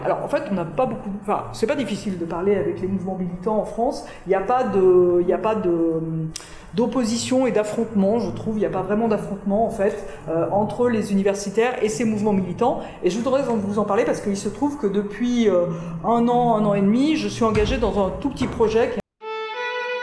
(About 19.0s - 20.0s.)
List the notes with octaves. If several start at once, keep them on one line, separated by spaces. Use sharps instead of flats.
A4
B4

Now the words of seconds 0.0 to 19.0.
Alors en fait, on n'a pas beaucoup, enfin c'est pas difficile de parler avec les mouvements militants en France. Il n'y a pas de, il n'y a pas de d'opposition et d'affrontement. Je trouve il n'y a pas vraiment d'affrontement en fait euh, entre les universitaires et ces mouvements militants. Et je voudrais vous en parler parce qu'il se trouve que depuis euh, un an, un an et demi, je suis engagé dans un tout petit projet qui